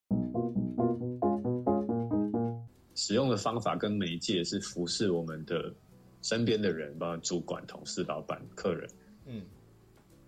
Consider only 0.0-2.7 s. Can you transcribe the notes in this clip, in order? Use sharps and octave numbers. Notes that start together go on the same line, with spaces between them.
B1
B2 A#3 F4
B1
B2 A#3 F4
B2
G#3 C#4 F4 G#4
B2
G#3 C#4 F4 G#4
A#2
G#3 D#4
A#2